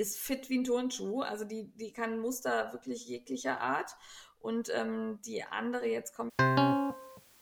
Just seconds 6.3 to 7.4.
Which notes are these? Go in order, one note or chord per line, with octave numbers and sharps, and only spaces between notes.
C3 C5
C#4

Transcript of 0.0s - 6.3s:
ist fit wie ein Turnschuh. Also die, die kann Muster wirklich jeglicher Art. Und ähm, die andere, jetzt komme